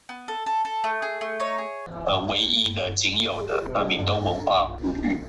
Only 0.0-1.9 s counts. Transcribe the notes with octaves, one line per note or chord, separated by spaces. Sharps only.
B3
A4
A4
A4
A3
G#4
A3
D#4 C#5
G#4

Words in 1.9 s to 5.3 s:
呃唯一的、仅有的呃闽东文化古域。